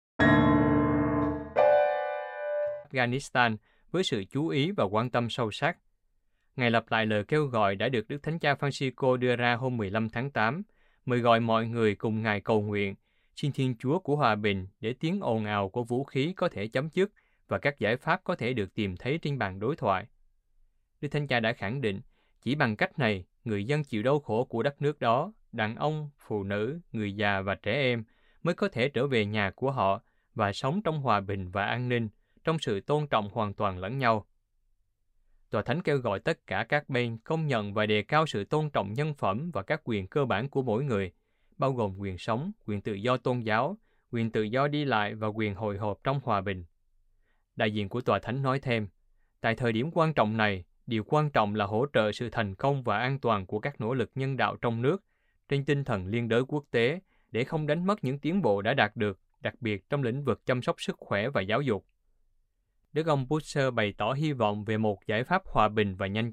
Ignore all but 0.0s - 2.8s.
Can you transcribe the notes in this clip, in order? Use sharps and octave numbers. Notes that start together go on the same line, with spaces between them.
E1 D#2 A2 D3 G#6 A#6
B4 C5 D5 F#5 G#5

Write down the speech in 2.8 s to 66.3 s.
Afghanistan với sự chú ý và quan tâm sâu sắc. Ngài lặp lại lời kêu gọi đã được Đức Thánh Cha Francisco đưa ra hôm 15 tháng 8, mời gọi mọi người cùng Ngài cầu nguyện, xin Thiên Chúa của hòa bình để tiếng ồn ào của vũ khí có thể chấm dứt và các giải pháp có thể được tìm thấy trên bàn đối thoại. Đức Thánh Cha đã khẳng định, chỉ bằng cách này, người dân chịu đau khổ của đất nước đó, đàn ông, phụ nữ, người già và trẻ em mới có thể trở về nhà của họ và sống trong hòa bình và an ninh, trong sự tôn trọng hoàn toàn lẫn nhau. Tòa Thánh kêu gọi tất cả các bên công nhận và đề cao sự tôn trọng nhân phẩm và các quyền cơ bản của mỗi người, bao gồm quyền sống, quyền tự do tôn giáo, quyền tự do đi lại và quyền hồi hộp trong hòa bình. Đại diện của Tòa Thánh nói thêm, tại thời điểm quan trọng này, điều quan trọng là hỗ trợ sự thành công và an toàn của các nỗ lực nhân đạo trong nước trên tinh thần liên đới quốc tế để không đánh mất những tiến bộ đã đạt được, đặc biệt trong lĩnh vực chăm sóc sức khỏe và giáo dục. Đức ông Busser bày tỏ hy vọng về một giải pháp hòa bình và nhanh